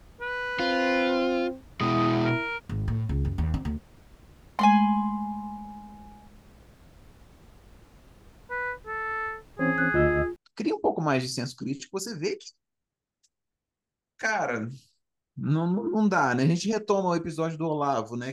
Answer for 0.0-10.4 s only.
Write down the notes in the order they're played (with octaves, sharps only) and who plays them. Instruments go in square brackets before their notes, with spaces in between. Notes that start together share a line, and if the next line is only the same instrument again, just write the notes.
[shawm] B4
[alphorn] C4 [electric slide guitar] F4
[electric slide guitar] B2 G#3 [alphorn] E4 [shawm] D#6
[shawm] A#4
[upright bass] G#1
A2
C#2
F#2
D#2
C4
D2
[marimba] G#3 A3 [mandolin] G#5 B5 C6
[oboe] B4
A4
[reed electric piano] E3 C4 C#4 [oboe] G#4
[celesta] F#6
[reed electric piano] D2 D#5 E6 [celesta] F4